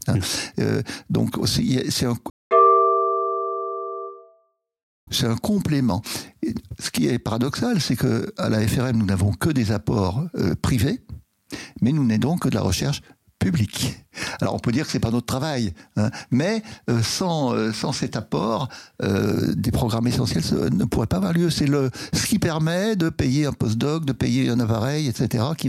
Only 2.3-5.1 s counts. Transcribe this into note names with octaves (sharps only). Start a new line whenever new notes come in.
G4 A#4 E5 D6